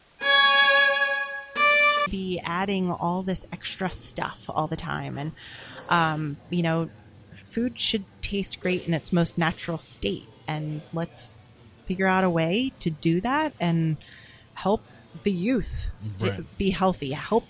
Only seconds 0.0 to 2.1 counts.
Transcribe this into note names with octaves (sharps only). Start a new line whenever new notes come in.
C#5 G#5
D5